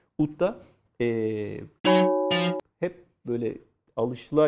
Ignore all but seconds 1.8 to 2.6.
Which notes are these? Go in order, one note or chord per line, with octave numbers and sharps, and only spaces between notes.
F#3 D#4 F#4 C#5 G#5 B5
F3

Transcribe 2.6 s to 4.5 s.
hep böyle alışla